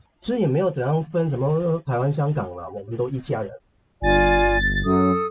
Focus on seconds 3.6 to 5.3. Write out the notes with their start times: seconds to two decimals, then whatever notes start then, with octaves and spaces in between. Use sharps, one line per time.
4.02 G1 F4 D5 G#5 A6
4.85 F#2 A4 D#6